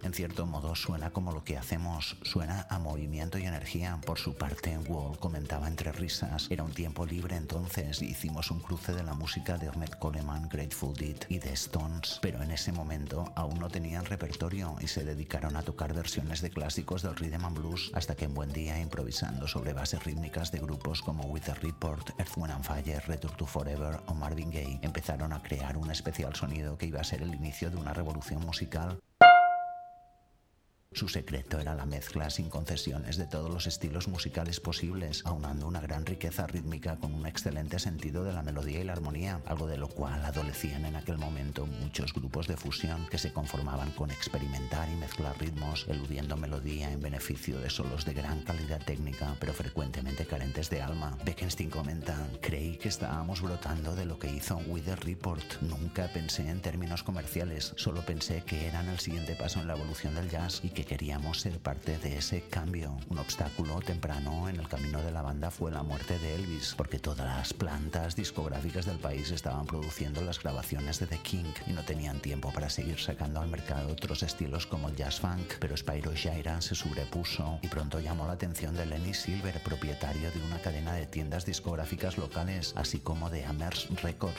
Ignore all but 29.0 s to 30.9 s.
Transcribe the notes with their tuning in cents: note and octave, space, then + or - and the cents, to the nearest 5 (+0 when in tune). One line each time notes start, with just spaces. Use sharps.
F5 +25